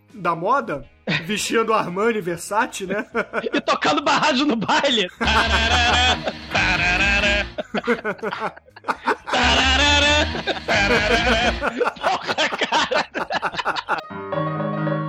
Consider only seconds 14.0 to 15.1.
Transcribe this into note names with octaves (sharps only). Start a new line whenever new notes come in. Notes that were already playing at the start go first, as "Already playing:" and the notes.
Already playing: D#5
G2
D#3 C#5
D#5
G#2 C#5
D#3 D#5
C#5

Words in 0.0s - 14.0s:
da moda, vestindo Armani Versace, né? E tocando barragem no baile. Tararara, tararara. Tararara, tararara. Porra, cara.